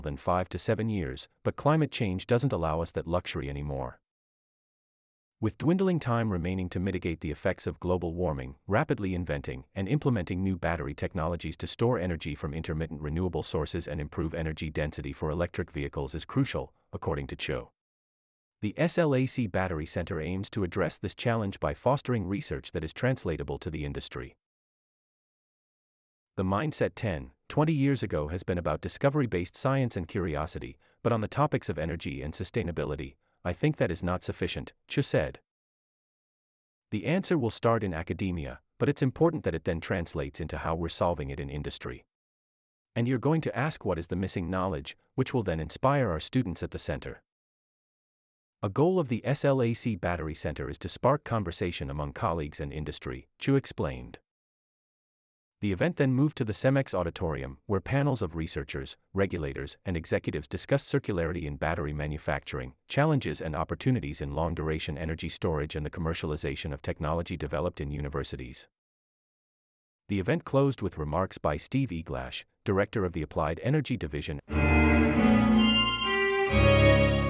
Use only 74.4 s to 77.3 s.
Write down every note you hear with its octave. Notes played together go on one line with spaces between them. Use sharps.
D#2 A#2 D3
A#1 A3 B3 C#4
C6 F6
G4
C#2 G#2 C#5 D#5